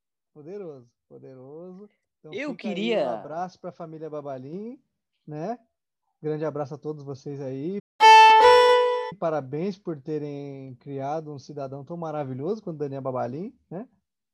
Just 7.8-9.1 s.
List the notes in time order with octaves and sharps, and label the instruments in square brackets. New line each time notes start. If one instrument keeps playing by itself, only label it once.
[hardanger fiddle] A4
B4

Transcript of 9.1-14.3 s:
Parabéns por terem criado um cidadão tão maravilhoso quanto Daniel Babalim, né?